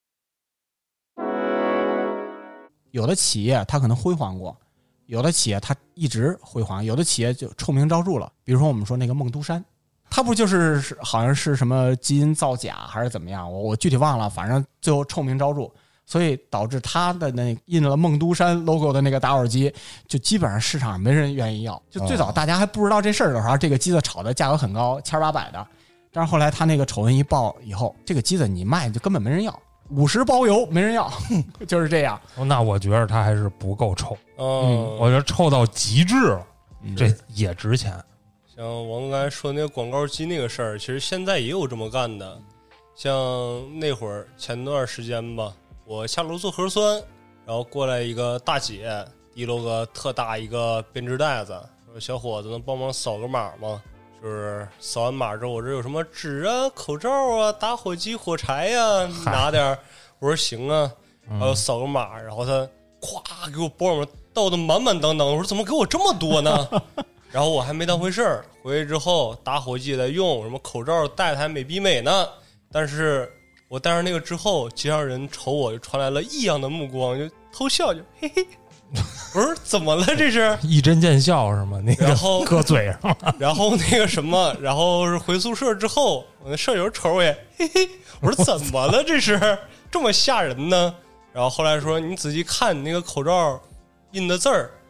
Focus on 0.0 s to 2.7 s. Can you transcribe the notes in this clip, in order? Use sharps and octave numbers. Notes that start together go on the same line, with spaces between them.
G#3 B3 C#4 D#4 E4 F#4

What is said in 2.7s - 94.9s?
有的企业它可能辉煌过，有的企业它一直辉煌，有的企业就臭名昭著了。比如说我们说那个梦都山，它不就是是好像是什么基因造假还是怎么样？我我具体忘了，反正最后臭名昭著。所以导致他的那印了孟都山 logo 的那个打火机，就基本上市场上没人愿意要。就最早大家还不知道这事儿的时候，这个机子炒的价格很高，千八百的。但是后来他那个丑闻一爆以后，这个机子你卖就根本没人要，五十包邮没人要，就是这样。哦那我觉得它还是不够臭，嗯，我觉得臭到极致了，这也值钱。像王刚才说那个广告机那个事儿，其实现在也有这么干的。像那会儿前段时间吧，我下楼做核酸，然后过来一个大姐，提了个特大一个编织袋子，说：“小伙子，能帮忙扫个码吗？”就是扫完码之后，我这有什么纸啊、口罩啊、打火机、火柴呀、拿点儿。我说行啊，然后扫个码，然后他咵给我包里面倒的满满当当。我说怎么给我这么多呢？然后我还没当回事儿，回去之后打火机也在用，什么口罩戴的还美比美呢。但是我戴上那个之后，街上人瞅我就传来了异样的目光，就偷笑，就嘿嘿。我说怎么了这是？一针见效是吗？那个然后 搁嘴上了，然后那个什么，然后是回宿舍之后，我那舍友瞅我也嘿嘿，我说怎么了这是这么吓人呢？然后后来说你仔细看你那个口罩印的字儿，